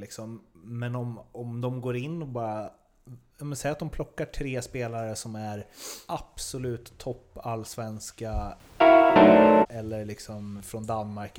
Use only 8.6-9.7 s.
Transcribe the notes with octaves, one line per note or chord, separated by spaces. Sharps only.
E4 F#4 A#4 E5 F5
F#3 A3 D4 D#4 A#4 C5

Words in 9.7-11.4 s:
eller liksom från Danmark